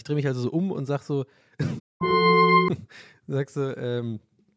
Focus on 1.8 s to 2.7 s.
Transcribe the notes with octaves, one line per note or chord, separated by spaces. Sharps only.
F3 F#4 A4 C6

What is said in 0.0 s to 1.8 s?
Ich drehe mich also so um und sag so,